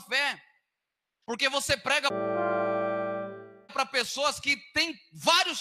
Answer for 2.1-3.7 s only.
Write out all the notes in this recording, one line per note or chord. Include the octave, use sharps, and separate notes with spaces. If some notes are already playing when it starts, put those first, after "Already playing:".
Already playing: A2 G3
F4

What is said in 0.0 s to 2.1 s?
fé. Porque você prega